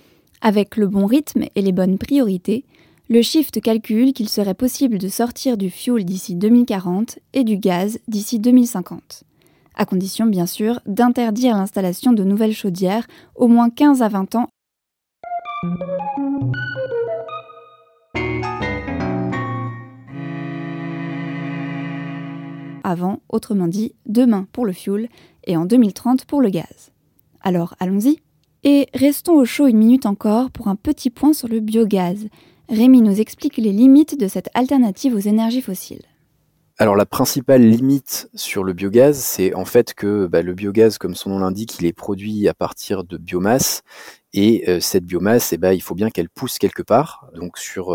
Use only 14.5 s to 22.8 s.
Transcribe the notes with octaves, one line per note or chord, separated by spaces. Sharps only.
F5
D6
F3
C#5
G#5
C#4
B2
F#6
C5
A#4
E5
D#6
D#2 A#2 D#4 F#4 C7 C#7
F#5 G#5 A5 D#6
C#2 G2 B4 A#6 C7
E2 C#4
B2 F#3 D4 E5 G5
A#2 C4 C#6 A#6
C#3 E3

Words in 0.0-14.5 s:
Avec le bon rythme et les bonnes priorités, le Shift calcule qu'il serait possible de sortir du fuel d'ici 2040 et du gaz d'ici 2050, à condition bien sûr d'interdire l'installation de nouvelles chaudières au moins 15 à 20 ans